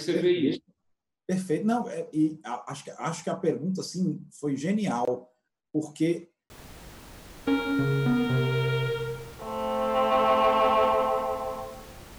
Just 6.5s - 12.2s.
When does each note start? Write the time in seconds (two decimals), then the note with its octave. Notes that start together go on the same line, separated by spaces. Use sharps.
7.47 C#4 A#4
7.79 C#3
8.06 B3
8.30 C3
9.43 A3 C4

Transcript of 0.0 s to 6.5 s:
você Perfeito. vê isso? Perfeito. Não, é, e acho que, acho que a pergunta assim, foi genial, porque